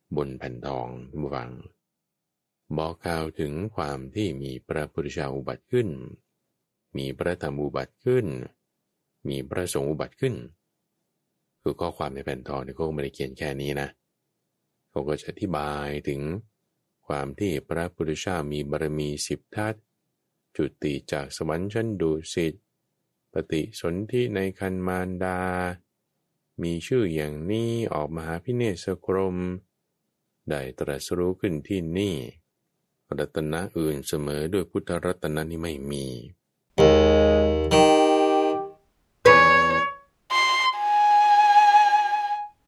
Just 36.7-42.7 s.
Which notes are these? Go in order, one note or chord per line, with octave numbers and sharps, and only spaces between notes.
D#2 G#3
D#3 G4
E2 B4 C#5
C6
G#5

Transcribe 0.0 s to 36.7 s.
บนแผ่นทองบังบอกกล่าวถึงความที่มีพระพุทธเจ้าอุบัติขึ้นมีพระธรรมอุบัติขึ้นมีพระสงฆ์อุบัติขึ้นคือข้อความในแผ่นทองเนี่ยเขาไม่ได้เขียนแค่นี้นะเขาก็จะอธิบายถึงความที่พระพุทธเจ้ามีบารมีสิบทัศจุติจากสวรรค์ชั้นดุสิตปฏิสนธิในคันมารดามีชื่ออย่างนี้ออกมาหาพิเนศกรมได้ตรัสรู้ขึ้นที่นี่รัตนะอื่นเสมอด้วยพุทธรัตนะนี้ไม่มี